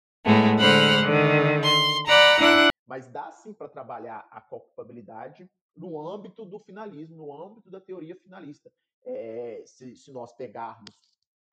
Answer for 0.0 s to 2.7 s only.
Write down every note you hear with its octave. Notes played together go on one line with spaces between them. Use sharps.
A2 G#3 A3 B3
D3 G#3 C5 F#5 B5 F6
D3 D#3
C6
D5 F#5 A#5 B5
D4 E4 F#5 F#6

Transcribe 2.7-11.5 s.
Mas dá sim para trabalhar a culpabilidade no âmbito do finalismo, no âmbito da teoria finalista. É, se, se, nós pegarmos